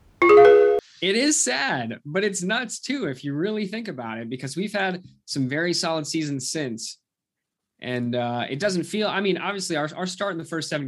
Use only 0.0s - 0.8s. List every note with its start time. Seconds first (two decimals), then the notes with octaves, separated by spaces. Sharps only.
0.22 F4
0.29 G#4
0.37 F5
0.45 B4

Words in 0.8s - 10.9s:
it is sad, but it's nuts too if you really think about it, because we've had some very solid seasons since. And uh, it doesn't feel, I mean, obviously, our, our start in the first seven